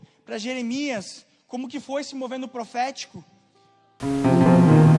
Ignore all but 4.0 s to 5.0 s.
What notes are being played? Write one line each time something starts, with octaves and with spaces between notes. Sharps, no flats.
C#3
C3 F3
C3
B2 F3
A#2 D#3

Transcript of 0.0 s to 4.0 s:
para Jeremias, como que foi se movendo profético.